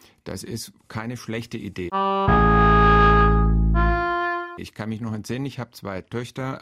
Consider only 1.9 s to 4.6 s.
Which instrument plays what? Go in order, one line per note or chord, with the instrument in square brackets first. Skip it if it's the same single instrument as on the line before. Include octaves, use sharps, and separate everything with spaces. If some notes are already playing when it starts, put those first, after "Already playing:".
[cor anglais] G3
[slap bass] A1 [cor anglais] G#4
[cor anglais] F4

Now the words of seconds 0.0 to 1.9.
Das ist keine schlechte Idee.